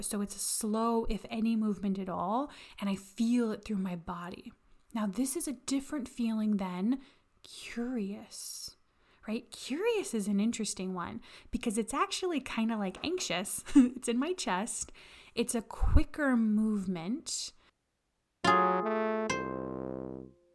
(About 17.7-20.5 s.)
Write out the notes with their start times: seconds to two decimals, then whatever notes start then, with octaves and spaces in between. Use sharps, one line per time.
18.44 F#3 F4 G#4
18.83 A3
19.30 C2 C5